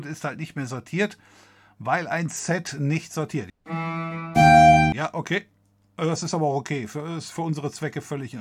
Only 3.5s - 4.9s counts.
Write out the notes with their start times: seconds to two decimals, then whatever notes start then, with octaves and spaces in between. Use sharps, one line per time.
3.67 E3
4.36 D#2 F5 G5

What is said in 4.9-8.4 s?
Ja, okay. Das ist aber okay. Für, ist für unsere Zwecke völlig in